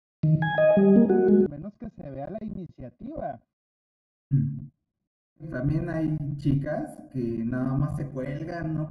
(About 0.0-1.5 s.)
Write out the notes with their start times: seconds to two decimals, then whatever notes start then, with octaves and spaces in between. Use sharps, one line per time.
0.23 D#3
0.42 G#5
0.58 D#5
0.77 G3
0.96 A#3
1.10 F#4
1.28 G#3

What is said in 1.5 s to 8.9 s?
menos que se vea la iniciativa. También hay chicas que nada más se cuelgan, ¿no